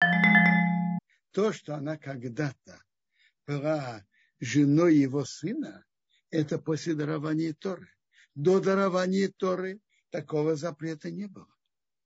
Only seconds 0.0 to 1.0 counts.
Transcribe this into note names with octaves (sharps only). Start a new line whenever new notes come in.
F3
G#3
G#3
F3
G#3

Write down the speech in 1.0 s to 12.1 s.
То, что она когда-то была женой его сына, это после дарования Торы. До дарования Торы такого запрета не было.